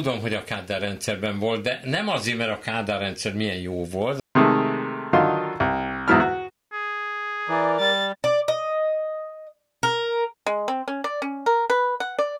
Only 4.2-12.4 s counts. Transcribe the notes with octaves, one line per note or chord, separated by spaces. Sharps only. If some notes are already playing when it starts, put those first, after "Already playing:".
C3 D#3 G#3 A3
D3 D#3 F#3 D#4 F4 C6
C2
E2 G#2 F#3 E4 E6 F6
F#4
G#4
E3 A#4 D5
G3 A6
D5
D#5
A#4
G#3
C4
C#4
D5
C#4
A#4
B4
F#5
D5